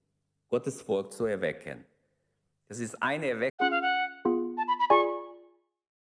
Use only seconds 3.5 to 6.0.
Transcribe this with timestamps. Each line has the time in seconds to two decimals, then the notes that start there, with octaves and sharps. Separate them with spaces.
3.59 C#4 F4 G#4 F#5
3.71 F5
3.82 F#5
4.25 B3 F4 G#4
4.57 A5
4.68 B5
4.80 B5
4.90 F4 G#4 D5 G#5 C#6